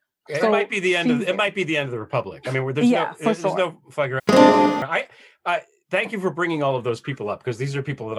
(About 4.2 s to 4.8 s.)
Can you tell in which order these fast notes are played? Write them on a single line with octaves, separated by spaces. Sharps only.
G#3 C4 D4